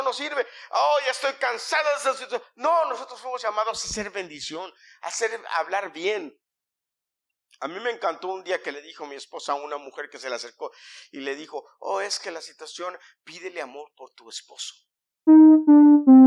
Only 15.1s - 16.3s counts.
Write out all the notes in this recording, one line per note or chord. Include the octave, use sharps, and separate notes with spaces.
D#4
D4
C4